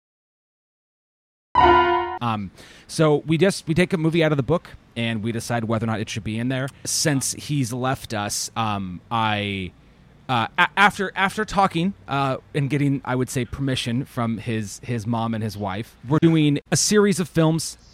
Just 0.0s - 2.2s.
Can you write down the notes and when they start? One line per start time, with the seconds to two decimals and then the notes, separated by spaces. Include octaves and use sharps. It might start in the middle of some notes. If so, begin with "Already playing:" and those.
1.55 B5
1.58 A#5
1.61 F#5
1.63 F4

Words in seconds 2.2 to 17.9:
Um, so we just we take a movie out of the book and we decide whether or not it should be in there. Since he's left us, um, I uh, a- after after talking uh, and getting, I would say, permission from his his mom and his wife, we're doing a series of films.